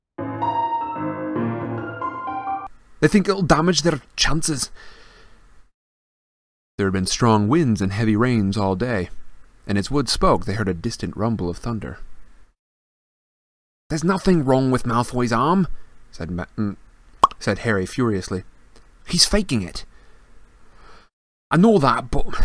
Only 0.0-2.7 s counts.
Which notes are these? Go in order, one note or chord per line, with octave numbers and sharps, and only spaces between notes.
A1
A#5
E6
G#1
A#2
A1
F6
C6
G5
D6